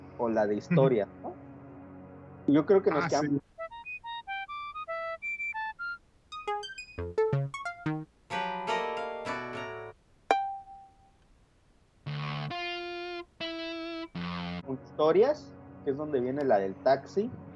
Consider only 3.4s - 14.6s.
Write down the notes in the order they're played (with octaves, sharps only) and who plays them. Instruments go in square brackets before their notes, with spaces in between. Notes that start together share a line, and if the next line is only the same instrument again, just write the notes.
[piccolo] E5
A#5
D#7
A#5
G5
D6
D#6
E5
D7
D7
A5
F6
[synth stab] D#6
G#4
G6
D#7
F2
A4
C#3
C#6
F5
D#3
[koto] F3 F#3 G4 B4
A3 A#3 E4 A#4 D5 D#5
F5
B2 E4 F#4 D5
A2 D5 A#5
[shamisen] G5
[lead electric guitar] D2
F4
E4
F2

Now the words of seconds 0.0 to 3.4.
o la de Historia? ¿no? Yo creo que nos Ah, sí.